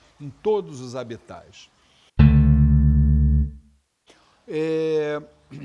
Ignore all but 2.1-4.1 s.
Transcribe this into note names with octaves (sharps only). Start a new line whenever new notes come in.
C#2 D3 A3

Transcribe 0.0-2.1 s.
Em todos os habitats.